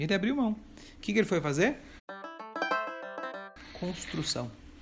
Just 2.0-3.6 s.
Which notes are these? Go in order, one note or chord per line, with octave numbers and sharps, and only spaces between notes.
G3
E4
A3
E4
G5
A3 C5 E5
E4
G3
E4
C4
G3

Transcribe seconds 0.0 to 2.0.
Ele abriu mão. O que, que ele foi fazer?